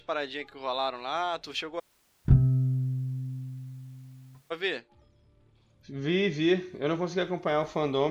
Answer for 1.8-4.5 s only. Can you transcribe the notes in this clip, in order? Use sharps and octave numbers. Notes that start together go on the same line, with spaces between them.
C3 C4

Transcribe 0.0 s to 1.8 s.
paradinhas que rolaram lá? Tu chegou